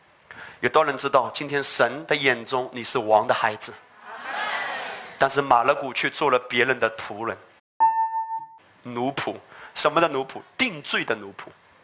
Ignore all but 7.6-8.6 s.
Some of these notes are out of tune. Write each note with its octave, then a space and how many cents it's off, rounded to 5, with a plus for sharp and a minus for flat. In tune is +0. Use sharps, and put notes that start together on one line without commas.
A5 +30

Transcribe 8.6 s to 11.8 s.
奴仆。什么的奴仆？定罪的奴仆，